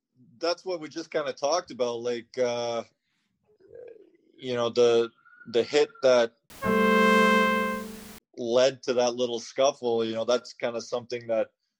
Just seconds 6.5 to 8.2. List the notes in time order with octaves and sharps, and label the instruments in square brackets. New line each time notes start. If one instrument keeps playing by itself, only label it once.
[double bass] G3 A3 [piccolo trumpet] C5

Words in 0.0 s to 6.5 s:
that's what we just kind of talked about. Like, uh, you know, the the hit that